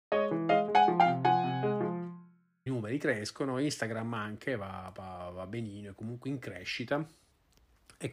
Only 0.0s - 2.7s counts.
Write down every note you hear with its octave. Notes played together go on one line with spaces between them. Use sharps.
G#3 C#5 D#5
E3
G#3 D#5 F5
G#3
F#5 G#5
F3
F5 G5
C3
F3 F#5 G#5
C3
G#3
F3